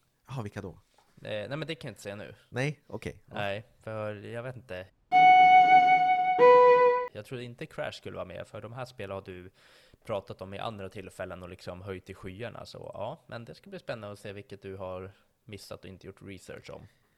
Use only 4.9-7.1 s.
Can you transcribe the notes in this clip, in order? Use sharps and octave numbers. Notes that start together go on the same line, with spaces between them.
F#5
B4